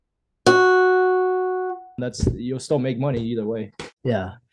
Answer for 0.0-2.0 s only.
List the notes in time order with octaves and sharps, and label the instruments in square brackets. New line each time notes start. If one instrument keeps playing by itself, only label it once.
[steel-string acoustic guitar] F#4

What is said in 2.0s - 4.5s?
That's you'll still make money either way. Yeah.